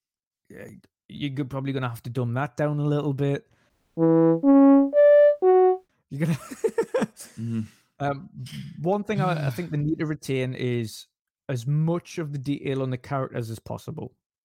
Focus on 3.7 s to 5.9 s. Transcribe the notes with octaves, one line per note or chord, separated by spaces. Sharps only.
E3
C#4
D5
F#4